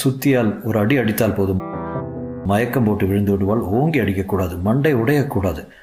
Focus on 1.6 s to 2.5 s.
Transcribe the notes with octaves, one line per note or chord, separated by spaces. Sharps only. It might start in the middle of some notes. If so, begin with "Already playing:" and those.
Already playing: E3 G3
E2
C3
B3